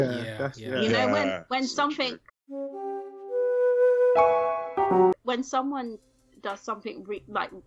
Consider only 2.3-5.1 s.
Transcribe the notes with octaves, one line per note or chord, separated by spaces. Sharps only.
C#4
G4
B4
E5 G#5 C#6
G4 A#5
F#3 A#5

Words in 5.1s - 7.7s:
when someone does something re- like